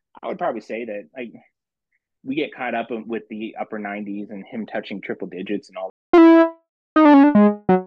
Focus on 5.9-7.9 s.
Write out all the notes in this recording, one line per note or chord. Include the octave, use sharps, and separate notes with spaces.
F4
E4
D#4
D4
C#4
D4
G#3
F#3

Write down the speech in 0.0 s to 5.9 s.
I would probably say that like we get caught up with the upper 90s and him touching triple digits and all